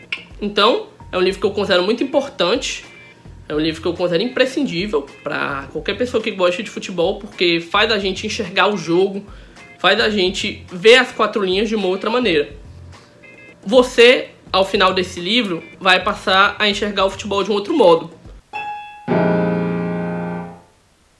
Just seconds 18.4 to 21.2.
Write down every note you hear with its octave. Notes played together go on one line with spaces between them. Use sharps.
G#5 E7
F2 A#2 G3 G#3 D#4 E4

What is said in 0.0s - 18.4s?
Então, é um livro que eu considero muito importante, é um livro que eu considero imprescindível para qualquer pessoa que gosta de futebol, porque faz a gente enxergar o jogo, faz a gente ver as quatro linhas de uma outra maneira. Você, ao final desse livro, vai passar a enxergar o futebol de um outro modo.